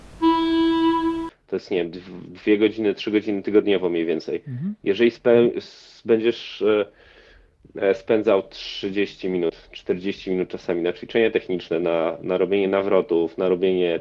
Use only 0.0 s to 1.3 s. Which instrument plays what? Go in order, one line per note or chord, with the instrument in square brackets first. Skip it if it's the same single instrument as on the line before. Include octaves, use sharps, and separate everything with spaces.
[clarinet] E4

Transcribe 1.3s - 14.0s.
To jest, nie wiem, dwie godziny, trzy godziny tygodniowo mniej więcej. Mhm. Jeżeli będziesz e, e, spędzał 30 minut, 40 minut czasami na ćwiczenia techniczne, na, na robienie nawrotów, na robienie